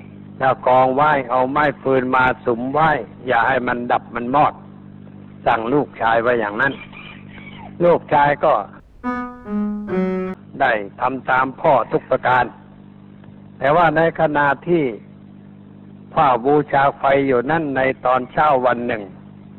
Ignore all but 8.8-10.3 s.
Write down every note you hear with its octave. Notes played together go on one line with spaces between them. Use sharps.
B3
G#3
F#3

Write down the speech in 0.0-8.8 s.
แล้วกองไหวเอาไม้ฟืนมาสุมไหวอย่าให้มันดับมันมอดสั่งลูกชายไว้อย่างนั้นลูกชายก็